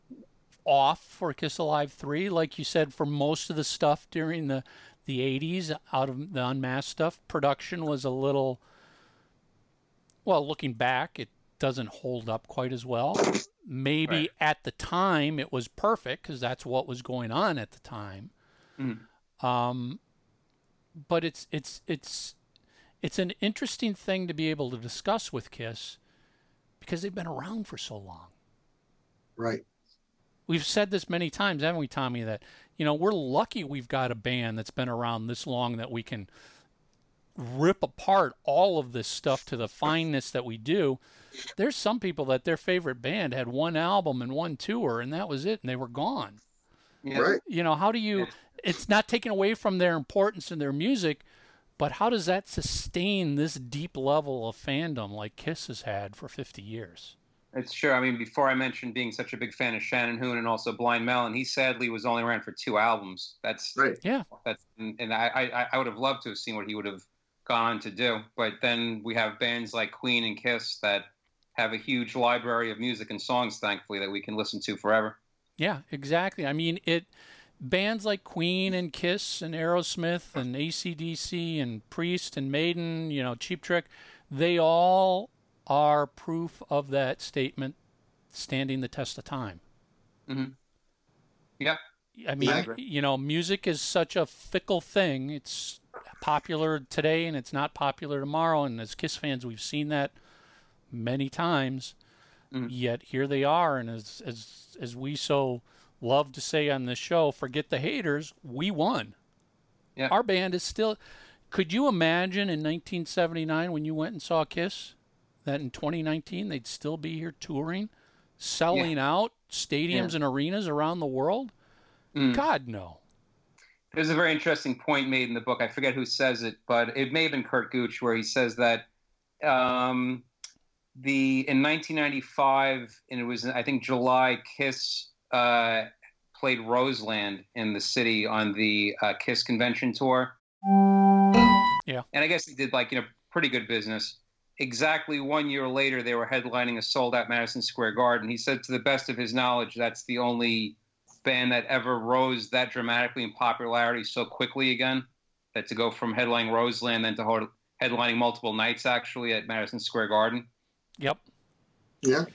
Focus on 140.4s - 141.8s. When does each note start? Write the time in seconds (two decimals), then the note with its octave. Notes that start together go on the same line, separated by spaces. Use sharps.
140.63 G3 G5
141.34 A#3 B3 B5